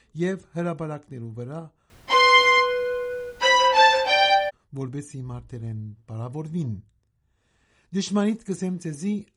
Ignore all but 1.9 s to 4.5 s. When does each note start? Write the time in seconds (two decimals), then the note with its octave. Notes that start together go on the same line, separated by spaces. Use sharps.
2.11 B4 C6
3.42 C5 B5
3.59 C5
3.75 C5 A5
3.92 C5
4.08 D5 G5